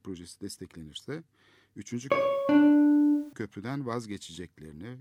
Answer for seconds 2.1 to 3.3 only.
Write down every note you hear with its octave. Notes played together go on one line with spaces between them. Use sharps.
C#5
D4